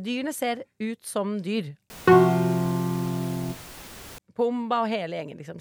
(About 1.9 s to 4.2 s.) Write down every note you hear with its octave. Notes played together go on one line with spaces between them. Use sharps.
C3 F3 F#4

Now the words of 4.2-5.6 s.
Pumba og hele gjengen, liksom.